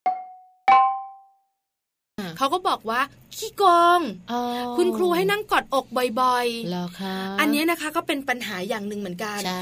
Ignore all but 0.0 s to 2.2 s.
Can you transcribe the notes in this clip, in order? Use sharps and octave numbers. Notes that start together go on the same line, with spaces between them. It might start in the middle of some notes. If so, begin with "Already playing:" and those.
F#5
G5 C6